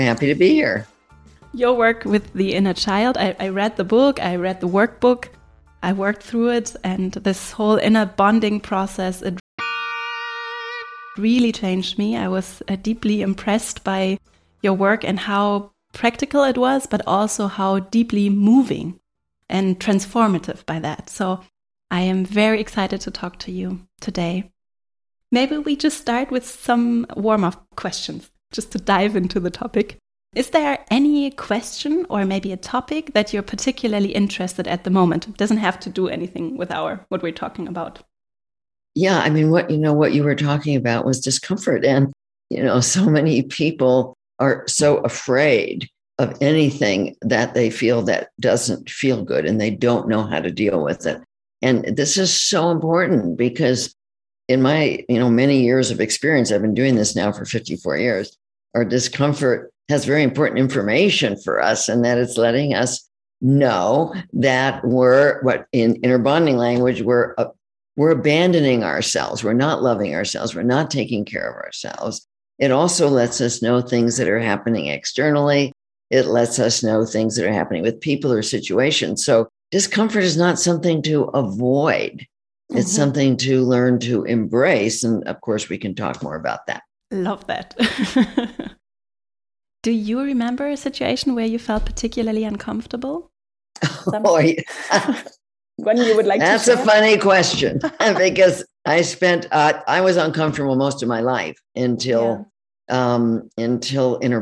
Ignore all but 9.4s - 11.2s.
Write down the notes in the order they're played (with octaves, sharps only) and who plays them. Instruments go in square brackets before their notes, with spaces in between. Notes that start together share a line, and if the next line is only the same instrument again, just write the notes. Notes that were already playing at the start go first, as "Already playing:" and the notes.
[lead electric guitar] A#4 [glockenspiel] D6 F#6 D#7